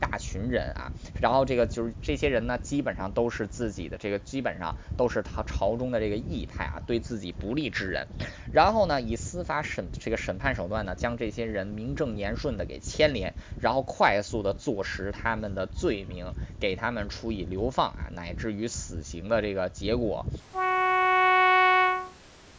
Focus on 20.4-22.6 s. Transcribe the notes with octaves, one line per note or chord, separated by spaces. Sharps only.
F#4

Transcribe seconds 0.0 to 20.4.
大群人啊，然后这个就是这些人呢，基本上都是自己的这个，基本上都是他朝中的这个异派啊，对自己不利之人。然后呢，以司法审这个审判手段呢，将这些人名正言顺的给牵连，然后快速的坐实他们的罪名，给他们处以流放啊，乃至于死刑的这个结果